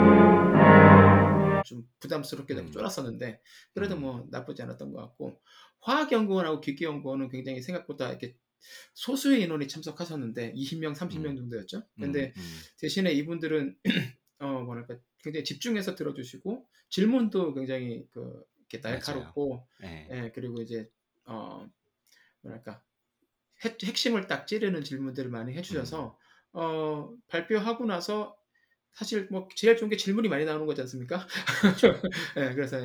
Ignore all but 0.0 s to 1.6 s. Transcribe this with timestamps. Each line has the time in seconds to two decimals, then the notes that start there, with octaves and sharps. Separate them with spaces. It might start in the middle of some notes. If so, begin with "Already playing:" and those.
Already playing: F#2 D3 F3 G#3
0.54 G2 D#3 G#3 C4
1.31 D#3 G3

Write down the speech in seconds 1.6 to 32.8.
좀 부담스럽게 음. 쫄았었는데 그래도 음. 뭐 나쁘지 않았던 것 같고 화학연구원하고 기계연구원은 굉장히 생각보다 이렇게 소수의 인원이 참석하셨는데 20명, 30명 음. 정도였죠. 근데 음, 음. 대신에 이분들은 어 뭐랄까 굉장히 집중해서 들어주시고 질문도 굉장히 그 이렇게 날카롭고 네. 예, 그리고 이제 어 뭐랄까 핵, 핵심을 딱 찌르는 질문들을 많이 해주셔서 음. 어 발표하고 나서 사실 뭐 제일 좋은 게 질문이 많이 나오는 거지 않습니까? 예, 그래서